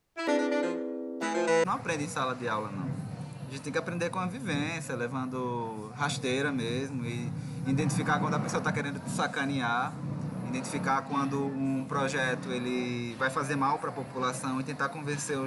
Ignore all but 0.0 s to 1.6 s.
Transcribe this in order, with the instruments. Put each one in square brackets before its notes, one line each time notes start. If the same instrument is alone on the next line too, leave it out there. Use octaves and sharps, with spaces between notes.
[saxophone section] E4
[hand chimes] C4 E4 G#4 B4 D5 [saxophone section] D4
[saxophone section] D4
D4
F3
[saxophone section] E3 [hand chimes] A3 E4 B4 E5 G#5
[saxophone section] F3
E3